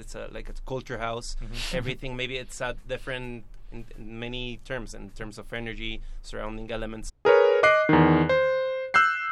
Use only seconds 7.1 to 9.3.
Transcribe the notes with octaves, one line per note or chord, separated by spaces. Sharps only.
G#4 A#4 B4 C#5
D#5 D6 F#6 C7
E2 D#3
C5
E6 F#6 G6 C7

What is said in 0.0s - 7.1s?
It's a like a culture house. Mhm. Everything maybe it's a different in, in many terms in terms of energy, surrounding elements.